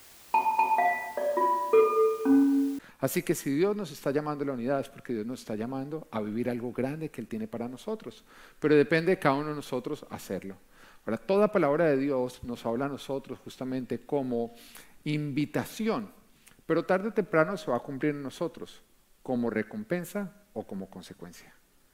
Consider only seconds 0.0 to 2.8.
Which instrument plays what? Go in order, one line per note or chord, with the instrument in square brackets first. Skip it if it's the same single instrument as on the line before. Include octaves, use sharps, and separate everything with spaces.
[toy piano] A5
A5
F5
D5
F4
A4
C#4